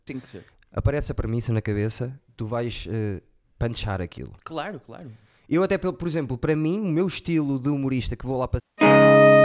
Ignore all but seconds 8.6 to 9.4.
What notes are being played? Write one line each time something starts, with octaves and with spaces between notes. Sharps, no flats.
C#3 G#3 D#4 D#5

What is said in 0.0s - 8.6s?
Tem que ser. Aparece a premissa na cabeça, tu vais eh, punchar aquilo. Claro, claro. Eu até, por exemplo, para mim, o meu estilo de humorista que vou lá para